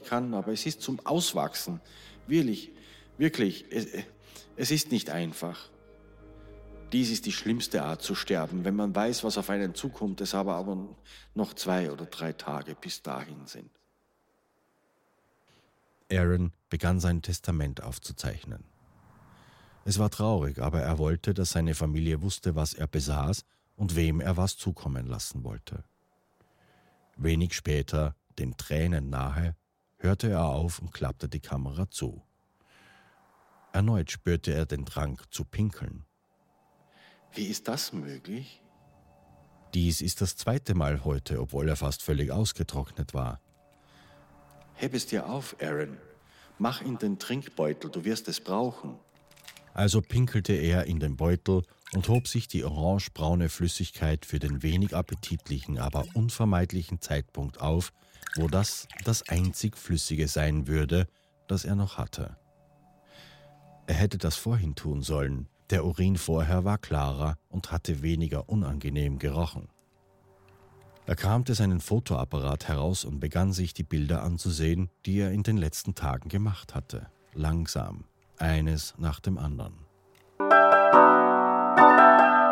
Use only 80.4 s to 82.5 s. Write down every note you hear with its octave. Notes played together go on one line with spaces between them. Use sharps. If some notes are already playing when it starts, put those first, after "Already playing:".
Already playing: G3 D4
E5 G5
E5 G5
F#3 B3 D4
F#3 B3 D4 F#5 A5
A5
E5 G5
E5 G5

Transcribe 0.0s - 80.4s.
kann, aber es ist zum Auswachsen. Wirklich, wirklich, es, es ist nicht einfach. Dies ist die schlimmste Art zu sterben, wenn man weiß, was auf einen zukommt, es aber aber noch zwei oder drei Tage bis dahin sind. Aaron begann sein Testament aufzuzeichnen. Es war traurig, aber er wollte, dass seine Familie wusste, was er besaß und wem er was zukommen lassen wollte. Wenig später den Tränen nahe, hörte er auf und klappte die Kamera zu. Erneut spürte er den Drang zu pinkeln. Wie ist das möglich? Dies ist das zweite Mal heute, obwohl er fast völlig ausgetrocknet war. Heb es dir auf, Aaron. Mach in den Trinkbeutel, du wirst es brauchen. Also pinkelte er in den Beutel und hob sich die orangebraune Flüssigkeit für den wenig appetitlichen, aber unvermeidlichen Zeitpunkt auf, wo das das einzig Flüssige sein würde, das er noch hatte. Er hätte das vorhin tun sollen, der Urin vorher war klarer und hatte weniger unangenehm gerochen. Er kramte seinen Fotoapparat heraus und begann sich die Bilder anzusehen, die er in den letzten Tagen gemacht hatte, langsam, eines nach dem anderen.